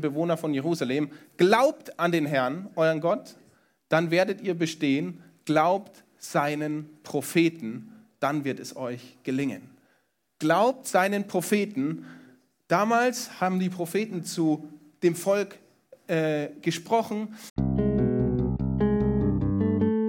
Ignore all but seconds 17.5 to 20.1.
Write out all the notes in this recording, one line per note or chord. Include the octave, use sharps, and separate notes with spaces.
C2
G#3
B2
C2
C2
C2
G#3
C2
G2
G2
A3
A3